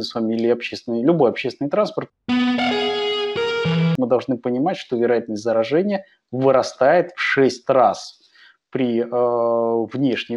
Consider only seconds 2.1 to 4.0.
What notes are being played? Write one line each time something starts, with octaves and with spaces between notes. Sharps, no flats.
B3
F5 F#5
G#4
A#4
E3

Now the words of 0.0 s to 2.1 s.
с вами или общественный, любой общественный транспорт,